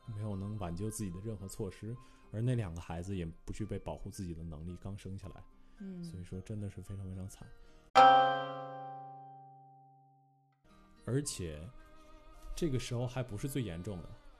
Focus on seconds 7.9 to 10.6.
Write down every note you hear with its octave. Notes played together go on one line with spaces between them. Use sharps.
C#3 C4 G4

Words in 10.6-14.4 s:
而且这个时候还不是最严重的，